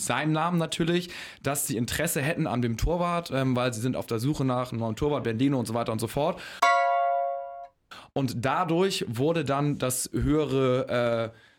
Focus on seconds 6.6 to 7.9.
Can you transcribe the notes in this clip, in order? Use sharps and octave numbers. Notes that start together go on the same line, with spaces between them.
C#5 F5 B5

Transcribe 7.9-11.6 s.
Und dadurch wurde dann das höhere äh,